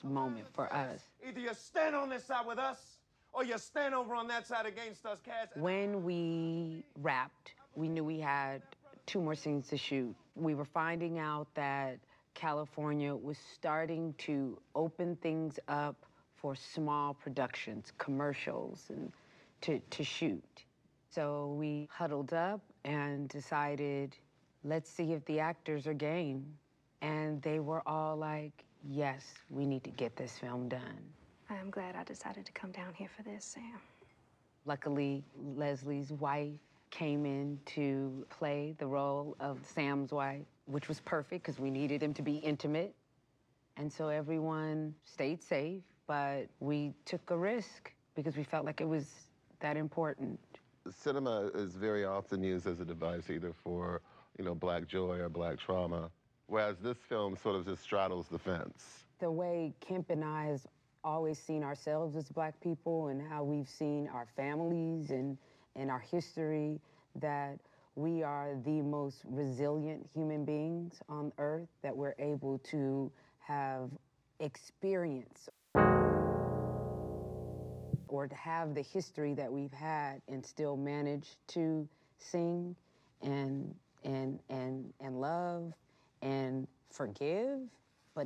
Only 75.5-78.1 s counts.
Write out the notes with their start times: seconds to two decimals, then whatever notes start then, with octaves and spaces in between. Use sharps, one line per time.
75.75 B1 F2 D#3 G#3 A#3 F#4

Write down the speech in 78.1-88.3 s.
or to have the history that we've had and still manage to sing and and and and love and forgive but